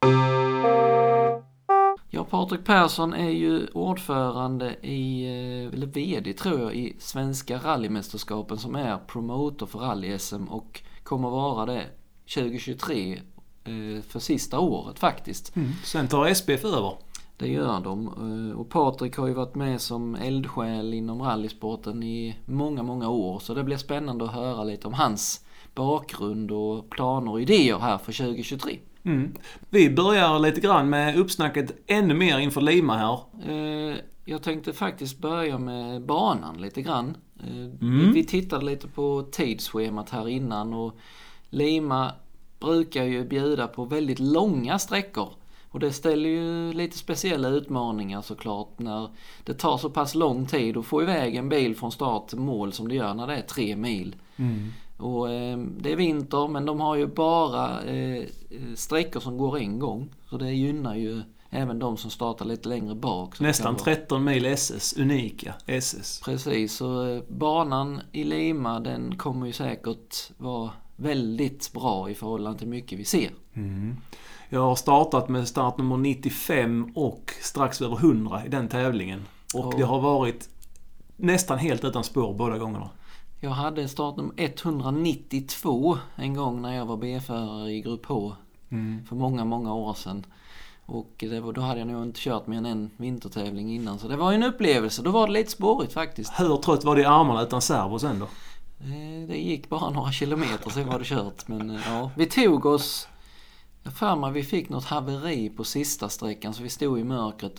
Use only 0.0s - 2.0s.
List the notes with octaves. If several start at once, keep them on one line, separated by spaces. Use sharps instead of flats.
C3
A#3
G4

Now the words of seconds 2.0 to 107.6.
Ja, Patrik Persson är ju ordförande i, eh, eller VD tror jag, i Svenska rallymästerskapen som är promotor för rally-SM och kommer vara det 2023 eh, för sista året faktiskt. Sen tar SPF över. Det gör de. Eh, Och Patrik har ju varit med som eldsjäl inom rallysporten i många, många år. Så det blir spännande att höra lite om hans bakgrund och planer och idéer här för 2023. Mm. Vi börjar lite grann med uppsnacket ännu mer inför Lima här. Eh, Jag tänkte faktiskt börja med banan lite grann. Eh, Mm. Vi, vi tittade lite på tidsschemat här innan och Lima brukar ju bjuda på väldigt långa sträckor. Och det ställer ju lite speciella utmaningar såklart när det tar så pass lång tid att få iväg en bil från start till mål som det gör när det är tre mil. Och eh, det är vinter men de har ju bara eh, sträckor som går en gång. Så det gynnar ju även de som startar lite längre bak. Nästan kan vara- 13 mil SS, unika SS. Precis, så eh, banan i Lima den kommer ju säkert vara väldigt bra i förhållande till mycket vi ser. Jag har startat med startnummer 95 och strax över 100 i den tävlingen. Och Ja. det har varit nästan helt utan spår båda gångerna. Jag hade startnummer 192 en gång när jag var B-förare i Grupp H för många, många år sedan. Och var, då hade jag nog inte kört mer än en vintertävling innan så det var en upplevelse. Då var det lite spårigt faktiskt. Hur trött var det i armarna utan servo sen då? Eh, Det gick bara några kilometer, sen var det kört. Men eh, ja, vi tog oss... Jag för mig vi fick något haveri på sista sträckan så vi stod i mörkret